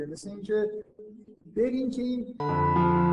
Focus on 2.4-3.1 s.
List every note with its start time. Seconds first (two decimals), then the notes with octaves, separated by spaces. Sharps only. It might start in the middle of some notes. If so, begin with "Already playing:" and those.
Already playing: D3 B5
2.49 F2
2.76 F3